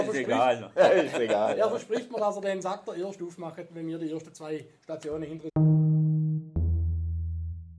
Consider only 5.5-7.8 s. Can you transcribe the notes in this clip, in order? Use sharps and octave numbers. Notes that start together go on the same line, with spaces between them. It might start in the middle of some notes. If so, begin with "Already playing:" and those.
D#3
E2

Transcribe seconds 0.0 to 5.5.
ist verspricht, egal. ist egal. er Ja. verspricht mir, dass er den sagt, er erst aufmacht, wenn wir die ersten zwei Stationen hinter